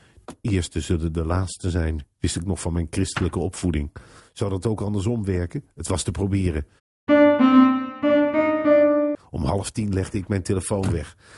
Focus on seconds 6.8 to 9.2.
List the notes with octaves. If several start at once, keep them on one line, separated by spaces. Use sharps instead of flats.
D4
C4
D4
D#4
D4